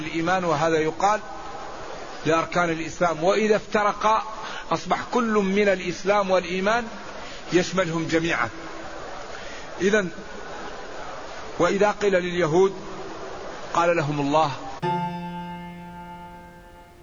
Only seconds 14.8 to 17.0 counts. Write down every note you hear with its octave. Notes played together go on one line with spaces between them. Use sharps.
F3 A5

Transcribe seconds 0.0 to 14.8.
الإيمان وهذا يقال لأركان الإسلام. وإذا افترقا أصبح كل من الإسلام والإيمان يشملهم جميعا. إذا وإذا قيل لليهود قال لهم الله